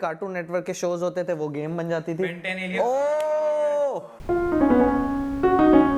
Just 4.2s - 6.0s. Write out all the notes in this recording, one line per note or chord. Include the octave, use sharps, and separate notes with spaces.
F4
D#4
C#4
B3
C#4
F#4
D#4
C#4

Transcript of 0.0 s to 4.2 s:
कार्टून नेटवर्क के शोज़ होते थे वो गेम बन जाती थी। Ben 10 Alien। Oh